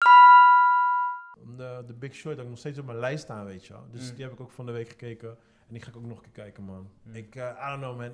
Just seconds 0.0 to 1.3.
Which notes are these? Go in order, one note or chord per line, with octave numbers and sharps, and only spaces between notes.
B5 F6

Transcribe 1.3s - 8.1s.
de, de Big Short heb ik nog steeds op mijn lijst staan, weet je wel. Dus Mm. die heb ik ook van de week gekeken. En die ga ik ook nog een keer kijken, man. Mm. Ik, eh, I don't know, man.